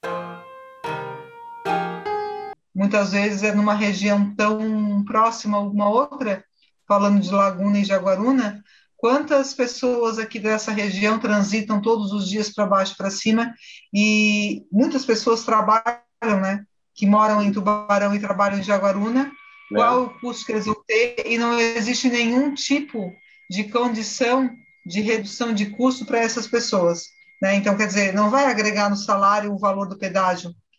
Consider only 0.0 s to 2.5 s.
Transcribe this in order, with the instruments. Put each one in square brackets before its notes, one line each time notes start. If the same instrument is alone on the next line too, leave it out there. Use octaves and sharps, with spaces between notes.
[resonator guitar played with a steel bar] G#2 F3 A#3 [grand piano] C5
[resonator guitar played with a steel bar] C3 D#3 G3 [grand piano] A#4
[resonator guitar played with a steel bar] F3 A#3 D#4 G#4 [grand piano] G4
[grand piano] G#4